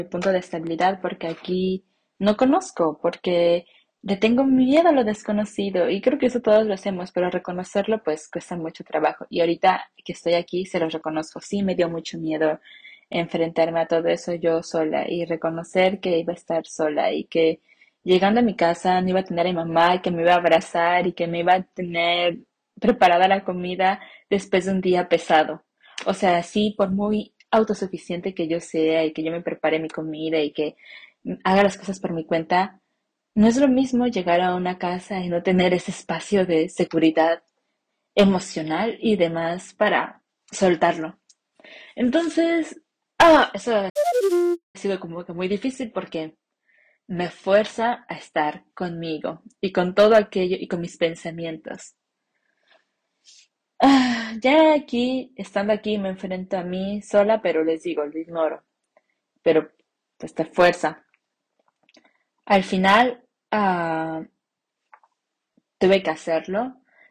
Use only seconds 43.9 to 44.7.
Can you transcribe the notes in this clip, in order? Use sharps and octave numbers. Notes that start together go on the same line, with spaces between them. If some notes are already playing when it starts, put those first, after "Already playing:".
D5
F5
B4
G4
F4